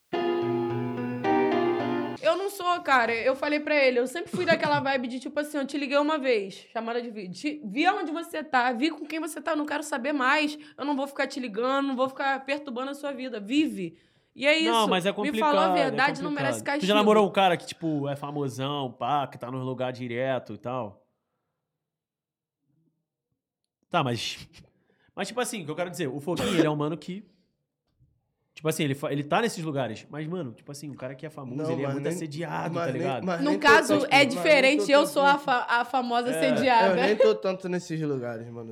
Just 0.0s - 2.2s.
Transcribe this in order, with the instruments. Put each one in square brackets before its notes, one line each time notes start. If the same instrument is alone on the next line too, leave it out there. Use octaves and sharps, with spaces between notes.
[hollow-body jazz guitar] B3 F4 G#4
B2
B2
B3
B3 D#4 G4
B2 F4 G#4
B2 D4 F4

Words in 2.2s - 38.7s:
Eu não sou, cara. Eu falei pra ele, eu sempre fui daquela vibe de tipo assim, eu te liguei uma vez, chamada de vídeo. Te- vi aonde você tá, vi com quem você tá, eu não quero saber mais. Eu não vou ficar te ligando, não vou ficar perturbando a sua vida. Vive. E é isso. Não, mas é complicado. Me falou a é verdade, não complicado. merece castigo. Tu já namorou um cara que, tipo, é famosão, pá, que tá no lugar direto e tal? Tá, mas... Mas, tipo assim, o que eu quero dizer, o Foguinho, ele é um mano que... Tipo assim, ele, ele tá nesses lugares. Mas, mano, tipo assim, um cara que é famoso, ele é muito nem- assediado, tá ligado? No nem tô caso, tanto- é diferente, eu sou a, fa- a famosa É, Eu assediada. nem tô tanto nesses lugares, mano.